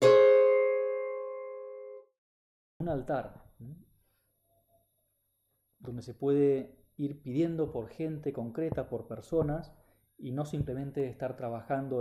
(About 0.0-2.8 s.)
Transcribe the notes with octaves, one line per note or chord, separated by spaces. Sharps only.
G#4 C5 C#5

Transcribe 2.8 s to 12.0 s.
un altar, donde se puede ir pidiendo por gente concreta, por personas, y no simplemente estar trabajando